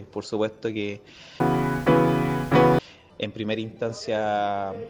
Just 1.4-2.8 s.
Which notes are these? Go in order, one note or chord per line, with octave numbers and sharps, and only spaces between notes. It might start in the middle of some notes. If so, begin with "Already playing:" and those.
Already playing: C#3 E3 B3 F#4 B4
C#3 E3 B3 F#4 B4
C#3 E3 B3 F#4 B4